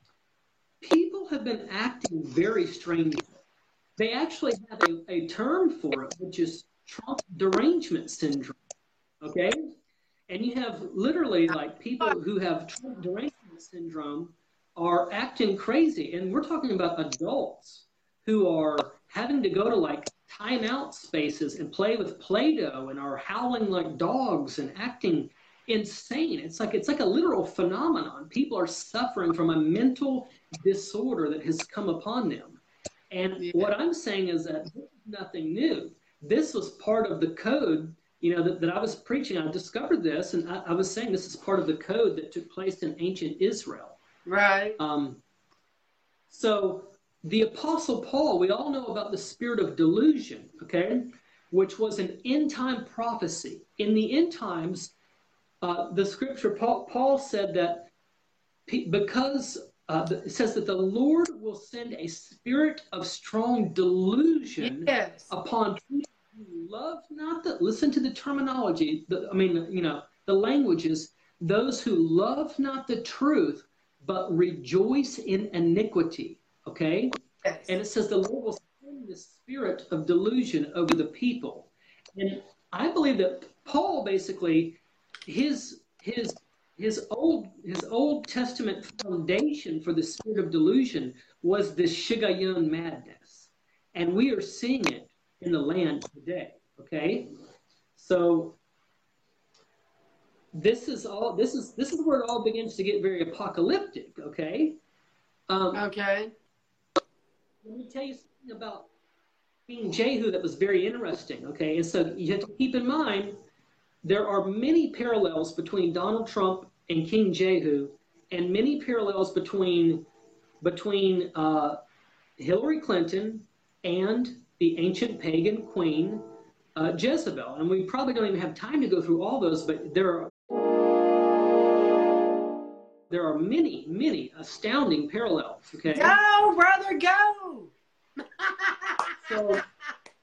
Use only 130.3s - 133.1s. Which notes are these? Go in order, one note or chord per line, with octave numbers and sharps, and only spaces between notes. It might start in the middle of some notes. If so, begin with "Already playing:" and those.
G#3 A#3 D4 F4 G#4 A#4